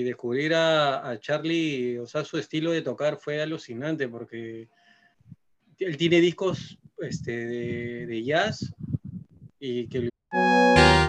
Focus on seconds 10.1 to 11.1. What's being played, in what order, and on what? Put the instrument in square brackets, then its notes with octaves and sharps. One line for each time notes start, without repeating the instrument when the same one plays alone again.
[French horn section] F#3 B3 [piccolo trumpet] G#5
[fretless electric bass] D#2 [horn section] F4 G4 A#4